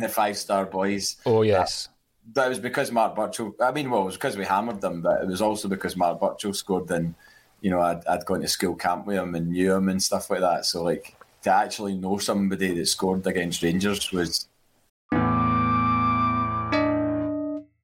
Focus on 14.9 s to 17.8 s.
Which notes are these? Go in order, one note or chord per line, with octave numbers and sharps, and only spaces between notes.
E2 A2 B3 D6
D4 D#5